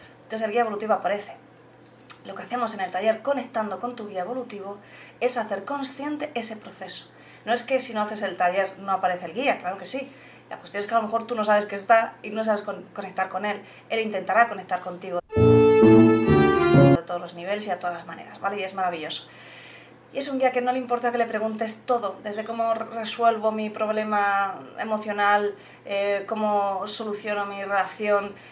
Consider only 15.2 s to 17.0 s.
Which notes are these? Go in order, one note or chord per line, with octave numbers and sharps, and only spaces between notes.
A#1 A4
A#2 A3 E4
D2 G4
F4
C#3 F3 C#4